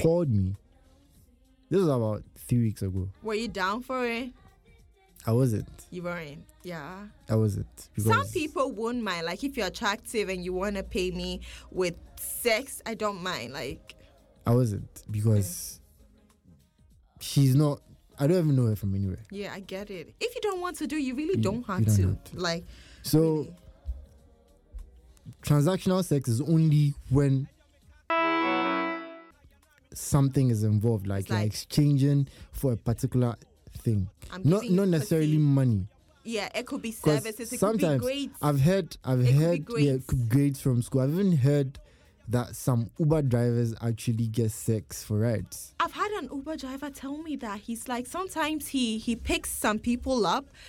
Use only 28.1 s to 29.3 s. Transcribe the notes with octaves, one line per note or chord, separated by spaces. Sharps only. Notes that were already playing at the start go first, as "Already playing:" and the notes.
Already playing: E4
E2
B2 F#3
F#2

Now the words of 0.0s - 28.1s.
called me. This was about three weeks ago. Were you down for it? I wasn't. You weren't. Yeah. I wasn't. Some people won't mind. Like if you're attractive and you want to pay me with sex, I don't mind. Like I wasn't because she's not. I don't even know her from anywhere. yeah, I get it. If you don't want to do, you really You- don't have you don't to. have to. Like So really. transactional sex is only when